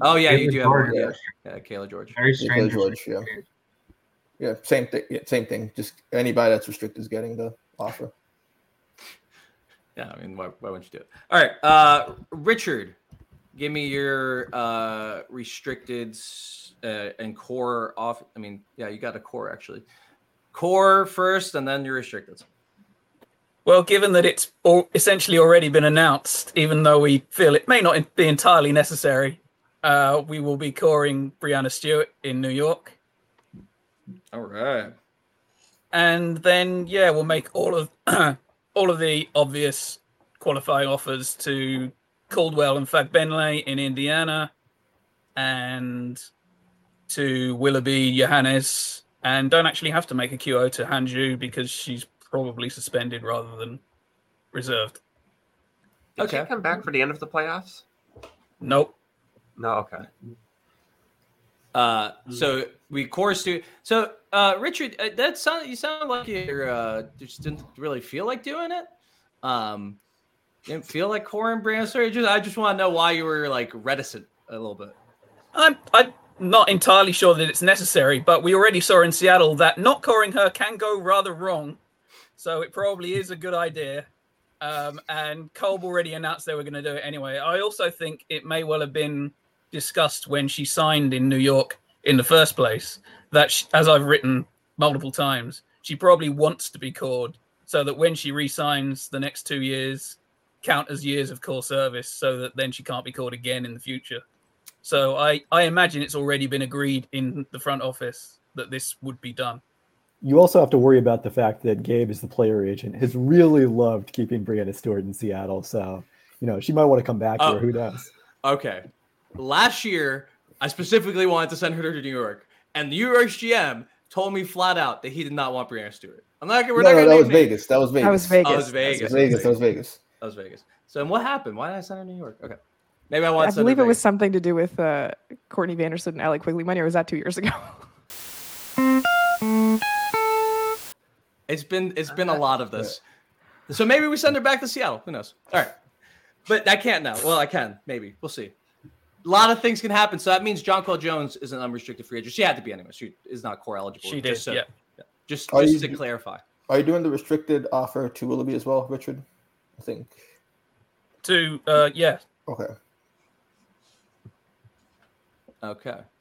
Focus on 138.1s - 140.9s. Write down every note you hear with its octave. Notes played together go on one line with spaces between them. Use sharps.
C4
F5
A3
G#5
A4